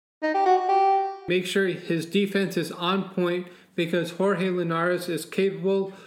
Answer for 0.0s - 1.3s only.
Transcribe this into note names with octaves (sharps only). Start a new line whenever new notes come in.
D#4
G4
F#4
F#4
G4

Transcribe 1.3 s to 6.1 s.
make sure his defense is on point because Jorge Linares is capable